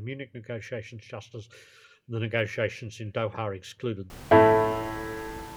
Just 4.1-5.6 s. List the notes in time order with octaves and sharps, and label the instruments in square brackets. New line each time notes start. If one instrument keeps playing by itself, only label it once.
[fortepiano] A2 A3 E4